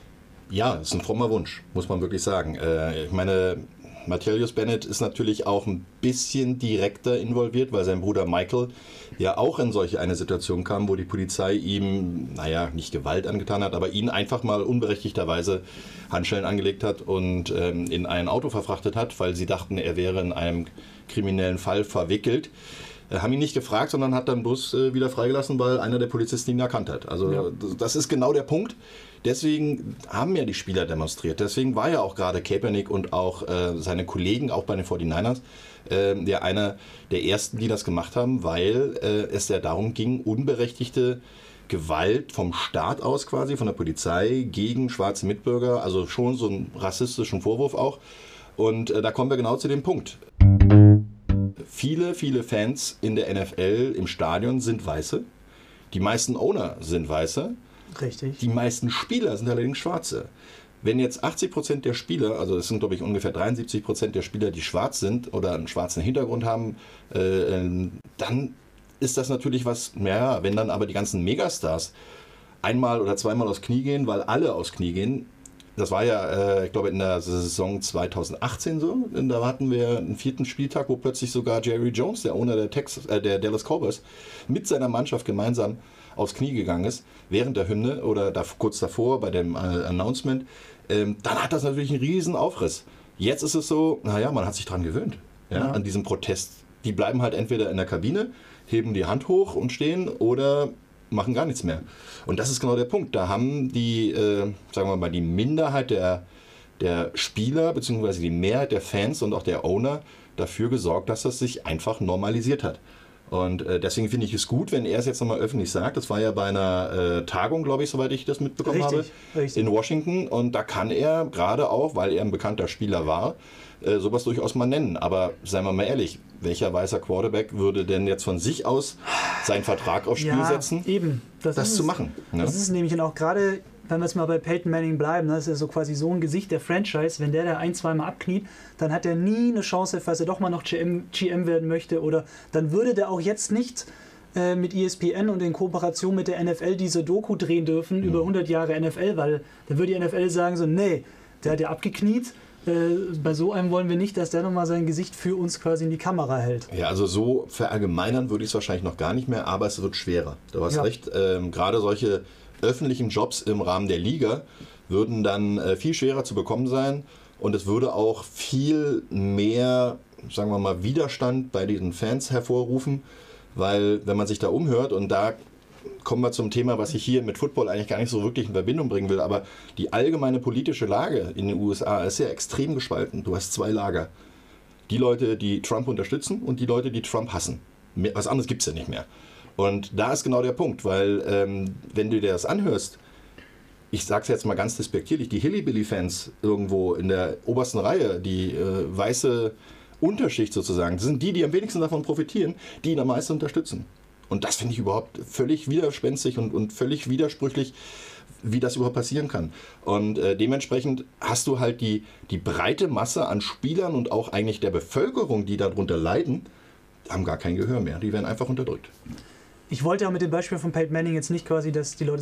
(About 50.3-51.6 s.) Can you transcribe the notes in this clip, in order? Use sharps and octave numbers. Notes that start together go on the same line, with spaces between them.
G2
G2
G#2
G2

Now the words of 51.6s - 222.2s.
Viele, viele Fans in der NFL im Stadion sind Weiße. Die meisten Owner sind Weiße. Richtig. Die meisten Spieler sind allerdings Schwarze. Wenn jetzt 80 Prozent der Spieler, also das sind glaube ich ungefähr 73 Prozent der Spieler, die schwarz sind oder einen schwarzen Hintergrund haben, äh, ähm, dann ist das natürlich was, naja, wenn dann aber die ganzen Megastars einmal oder zweimal aufs Knie gehen, weil alle aufs Knie gehen, das war ja, äh, ich glaube, in der Saison 2018 so. Und da hatten wir einen vierten Spieltag, wo plötzlich sogar Jerry Jones, der Owner der, Texas, äh, der Dallas Cowboys, mit seiner Mannschaft gemeinsam aufs Knie gegangen ist, während der Hymne oder da, kurz davor bei dem äh, Announcement. Ähm, dann hat das natürlich einen riesen Aufriss. Jetzt ist es so, naja, man hat sich dran gewöhnt, ja, ja. an diesem Protest. Die bleiben halt entweder in der Kabine, heben die Hand hoch und stehen oder machen gar nichts mehr. Und das ist genau der Punkt. Da haben die, äh, sagen wir mal, die Minderheit der, der Spieler bzw. die Mehrheit der Fans und auch der Owner dafür gesorgt, dass das sich einfach normalisiert hat. Und äh, deswegen finde ich es gut, wenn er es jetzt nochmal öffentlich sagt. Das war ja bei einer äh, Tagung, glaube ich, soweit ich das mitbekommen richtig, habe, richtig. in Washington. Und da kann er gerade auch, weil er ein bekannter Spieler war, äh, sowas durchaus mal nennen. Aber seien wir mal ehrlich, welcher weißer Quarterback würde denn jetzt von sich aus seinen Vertrag aufs Spiel ja, setzen, eben. das, das zu machen? Ne? Das ist nämlich auch gerade, wenn wir jetzt mal bei Peyton Manning bleiben, das ist ja so quasi so ein Gesicht der Franchise, wenn der da ein, zweimal abkniet, dann hat er nie eine Chance, falls er doch mal noch GM, GM werden möchte oder dann würde der auch jetzt nicht äh, mit ESPN und in Kooperation mit der NFL diese Doku drehen dürfen mhm. über 100 Jahre NFL, weil dann würde die NFL sagen so, nee, der hat ja abgekniet, äh, bei so einem wollen wir nicht, dass der nochmal sein Gesicht für uns quasi in die Kamera hält. Ja, also so verallgemeinern würde ich es wahrscheinlich noch gar nicht mehr, aber es wird schwerer. Du hast ja. recht, ähm, gerade solche öffentlichen Jobs im Rahmen der Liga würden dann äh, viel schwerer zu bekommen sein und es würde auch viel mehr, sagen wir mal, Widerstand bei diesen Fans hervorrufen, weil wenn man sich da umhört und da kommen wir zum Thema, was ich hier mit Football eigentlich gar nicht so wirklich in Verbindung bringen will. Aber die allgemeine politische Lage in den USA ist ja extrem gespalten. Du hast zwei Lager. Die Leute, die Trump unterstützen und die Leute, die Trump hassen. Was anderes gibt es ja nicht mehr. Und da ist genau der Punkt, weil ähm, wenn du dir das anhörst, ich sage es jetzt mal ganz despektierlich, die Hillybilly-Fans irgendwo in der obersten Reihe, die äh, weiße Unterschicht sozusagen, sind die, die am wenigsten davon profitieren, die ihn am meisten unterstützen. Und das finde ich überhaupt völlig widerspenstig und, und völlig widersprüchlich, wie das überhaupt passieren kann. Und äh, dementsprechend hast du halt die, die breite Masse an Spielern und auch eigentlich der Bevölkerung, die darunter leiden, haben gar kein Gehör mehr. Die werden einfach unterdrückt. Ich wollte ja mit dem Beispiel von Peyton Manning jetzt nicht quasi, dass die Leute